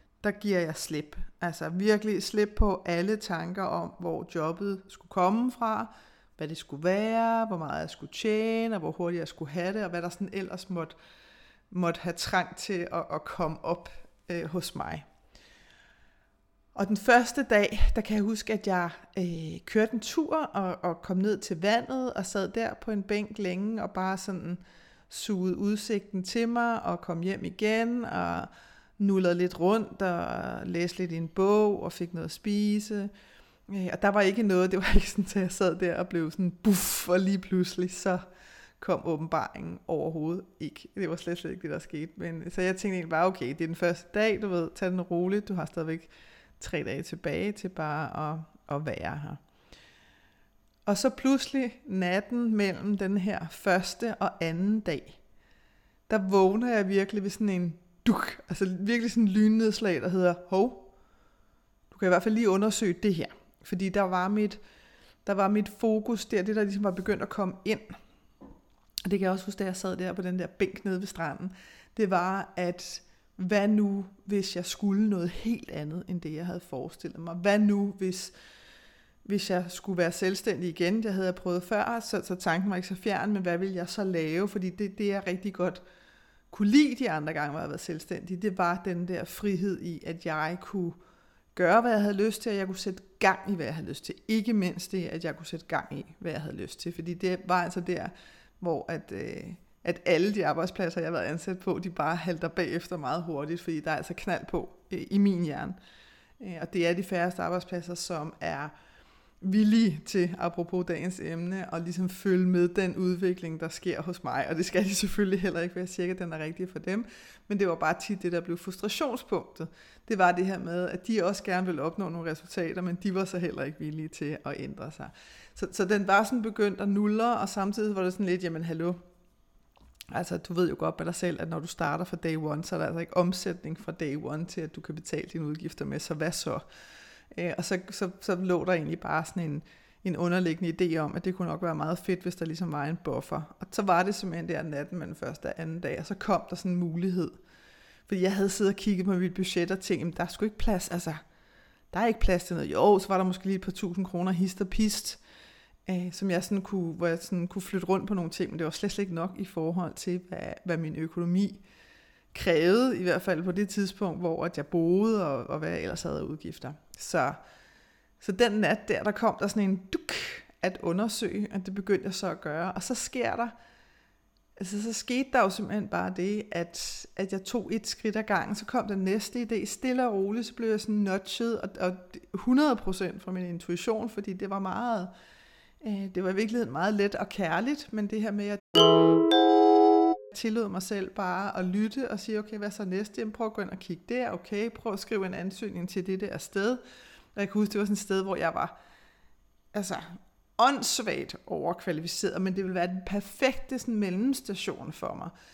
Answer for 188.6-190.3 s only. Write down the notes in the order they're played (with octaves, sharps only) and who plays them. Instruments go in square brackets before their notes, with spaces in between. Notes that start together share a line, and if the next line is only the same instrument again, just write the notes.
[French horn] E3 [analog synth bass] E4 [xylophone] G#4 A4 C6
[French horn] G#4 [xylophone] C5 [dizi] F#5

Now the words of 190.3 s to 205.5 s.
tillod mig selv bare at lytte og sige, okay, hvad så næste? Jamen, prøv at gå ind og kigge der, okay, prøv at skrive en ansøgning til det der sted. Og jeg kan huske, det var sådan et sted, hvor jeg var, altså, åndssvagt overkvalificeret, men det ville være den perfekte sådan, mellemstation for mig.